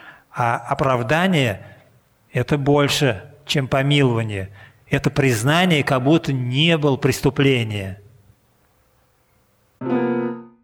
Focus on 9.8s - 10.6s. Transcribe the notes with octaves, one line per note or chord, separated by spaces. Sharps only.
C3 F3 A#3 B3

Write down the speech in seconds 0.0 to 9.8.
А оправдание– это больше, чем помилование. Это признание, как будто не было преступления.